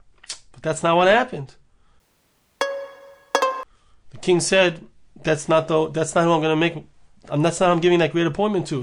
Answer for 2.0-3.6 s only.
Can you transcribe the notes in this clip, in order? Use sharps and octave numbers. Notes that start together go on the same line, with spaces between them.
C#5
C#5
C5